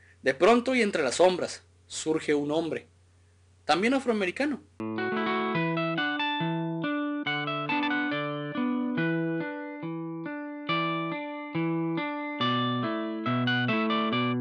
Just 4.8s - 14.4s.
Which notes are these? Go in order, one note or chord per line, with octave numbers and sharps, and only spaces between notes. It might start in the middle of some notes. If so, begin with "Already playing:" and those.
Already playing: A2
F#4
A3 E4
F#4
E3 B4
E5
D4 F#5
A5
E3
D4
D3 F#5
E5
B3 D4 A5
A5
F#5
D3 D5
B3 D4
E3 B4
D4
E3
D4
E3 D5
D4
E3
D4
B2 D5
A3 E4
B2 E5
F#5
A3 E4 E5
D5
B2 D5